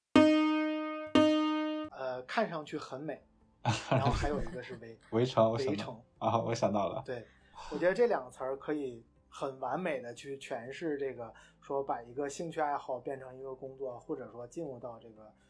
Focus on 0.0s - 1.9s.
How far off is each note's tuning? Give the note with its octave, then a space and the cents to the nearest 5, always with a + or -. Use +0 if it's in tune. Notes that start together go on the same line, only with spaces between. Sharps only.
D#4 -15
D#4 -20